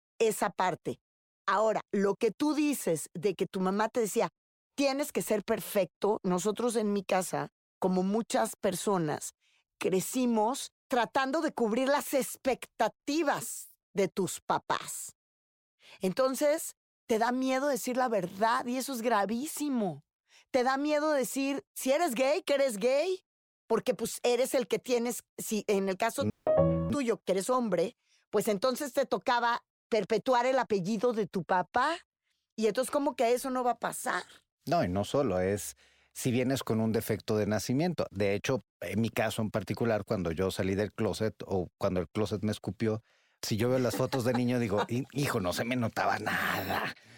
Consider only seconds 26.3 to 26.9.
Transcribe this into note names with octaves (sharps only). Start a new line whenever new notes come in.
D#5
E2 C#5